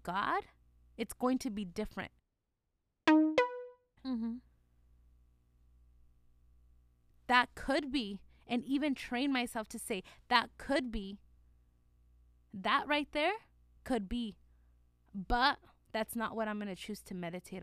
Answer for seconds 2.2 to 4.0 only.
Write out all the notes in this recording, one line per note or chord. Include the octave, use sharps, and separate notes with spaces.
D#4
B4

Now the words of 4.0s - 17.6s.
Mm-hmm. That could be, and even train myself to say, that could be. That right there could be. But that's not what I'm going to choose to meditate